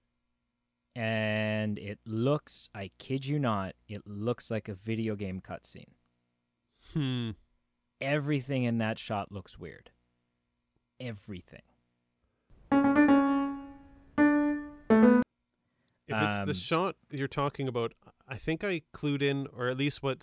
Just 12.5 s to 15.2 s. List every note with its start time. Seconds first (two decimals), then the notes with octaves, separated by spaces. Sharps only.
12.72 C#4
12.84 C#4
12.96 D4
13.08 C#4
14.18 D4
14.90 A3
15.03 B3